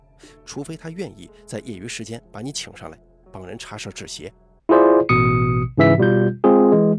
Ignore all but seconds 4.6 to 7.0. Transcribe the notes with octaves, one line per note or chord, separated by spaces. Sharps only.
E4 F4 G#4 C5 D5
A1 B2 D#6 C#7
G#2 C#3 E3 E5 B6
B2 G3 F4 G6
G#3 C4 F4 G#4
E3 G#3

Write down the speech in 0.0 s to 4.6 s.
除非她愿意在业余时间把你请上来。”帮人查事治邪，